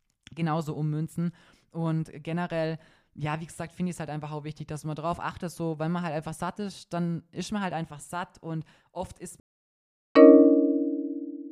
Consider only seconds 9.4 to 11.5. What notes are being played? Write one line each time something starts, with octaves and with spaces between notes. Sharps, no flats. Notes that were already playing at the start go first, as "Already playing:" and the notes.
C#4 D4 E4 A#4 C#5 D#5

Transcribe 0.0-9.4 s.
genauso ummünzen. Und generell ja, wie gesagt, finde ich es halt einfach auch wichtig, dass man darauf achtet, so, wenn man halt einfach satt ist, dann ist man halt einfach satt und oft isst